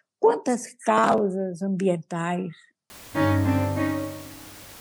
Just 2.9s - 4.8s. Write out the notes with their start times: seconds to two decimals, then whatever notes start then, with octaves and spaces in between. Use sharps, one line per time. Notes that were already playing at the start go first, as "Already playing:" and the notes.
3.15 G2 D3 C#4 D#4
3.46 C4 D4
3.75 C#4 D#4